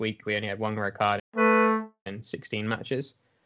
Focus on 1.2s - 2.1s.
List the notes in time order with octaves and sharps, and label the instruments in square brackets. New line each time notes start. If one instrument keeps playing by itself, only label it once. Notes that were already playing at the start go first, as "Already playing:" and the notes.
[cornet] A3 [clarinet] B4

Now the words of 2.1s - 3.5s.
in 16 matches,